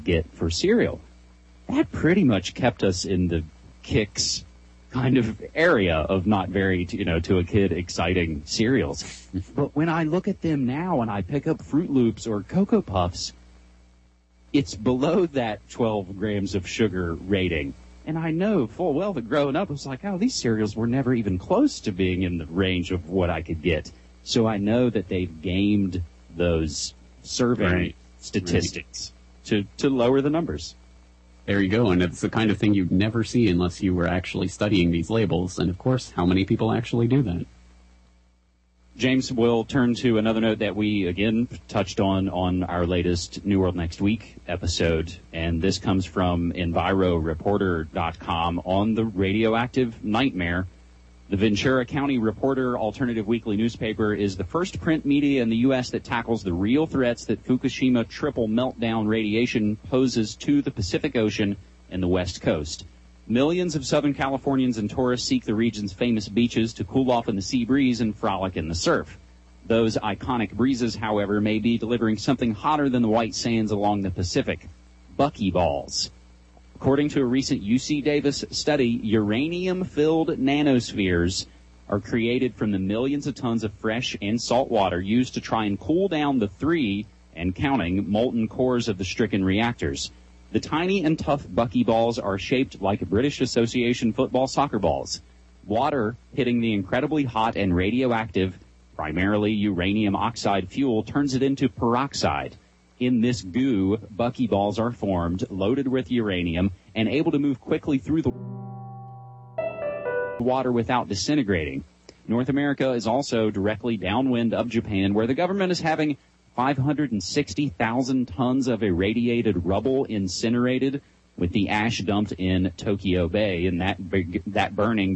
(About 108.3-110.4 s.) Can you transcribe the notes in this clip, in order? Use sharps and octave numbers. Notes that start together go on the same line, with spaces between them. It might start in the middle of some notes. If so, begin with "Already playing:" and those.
Already playing: B2 G3
E5
D5
B4